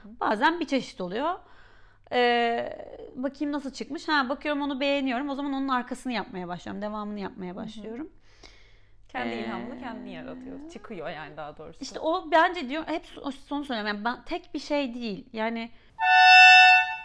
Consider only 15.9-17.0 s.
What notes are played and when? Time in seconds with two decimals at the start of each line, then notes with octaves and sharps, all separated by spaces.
16.01 F#5 A5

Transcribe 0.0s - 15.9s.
Bazen bir çeşit oluyor. Ee, bakayım nasıl çıkmış. Ha bakıyorum onu beğeniyorum. O zaman onun arkasını yapmaya başlıyorum. Devamını yapmaya başlıyorum. Kendi Ee, ilhamını kendin yaratıyor. Çıkıyor yani daha doğrusu. İşte o bence diyor hep sonu söylüyorum. Yani ben tek bir şey değil. Yani